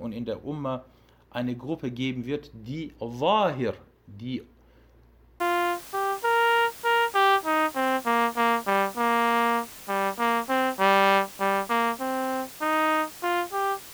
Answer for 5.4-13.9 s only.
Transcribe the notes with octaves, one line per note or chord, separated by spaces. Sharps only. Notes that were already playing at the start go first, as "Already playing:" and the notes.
Already playing: F4
G4
A#4
A#4
G4
D#4
C4
A#3
A#3
G3
A#3
G3
A#3
C4
G3
G3
A#3
C4
D#4
F4
G4